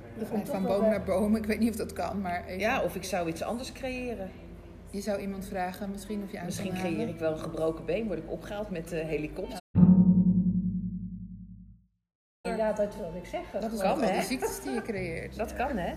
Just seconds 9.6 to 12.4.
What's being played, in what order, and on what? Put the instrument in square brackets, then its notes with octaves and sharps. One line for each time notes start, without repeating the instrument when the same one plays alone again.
[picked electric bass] G#1 A2 F3 F#3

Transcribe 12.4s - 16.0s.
Nou ja, dat wil ik zeggen. Dat is Kan, hè? de ziektes die je creëert. Dat kan, hè?